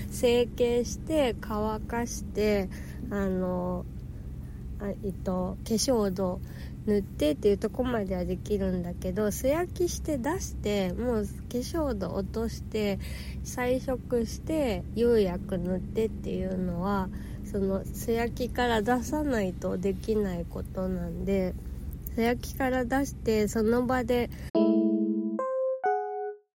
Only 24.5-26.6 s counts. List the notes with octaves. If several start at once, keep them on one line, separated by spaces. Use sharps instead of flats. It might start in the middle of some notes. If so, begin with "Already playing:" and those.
G#3 A3 E4
C5
G#4 F#5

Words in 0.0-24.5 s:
成形して乾かしてあのあえっと化粧土塗ってっていうとこまではできるんだけど素焼きして出してもう化粧土落として彩色して釉薬塗ってっていうのはその素焼きから出さないとできないことなんで素焼きから出してその場で